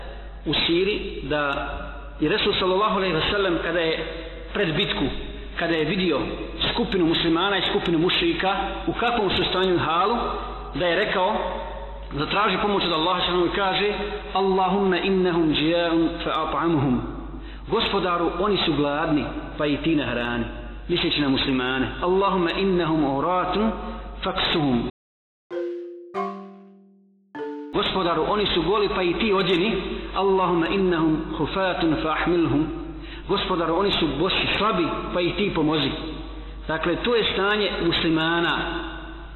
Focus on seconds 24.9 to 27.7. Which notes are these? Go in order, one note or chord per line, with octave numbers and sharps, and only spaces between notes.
F4 B4 C5
G3 G4 F5 F#5 C6 C#6
D4 A4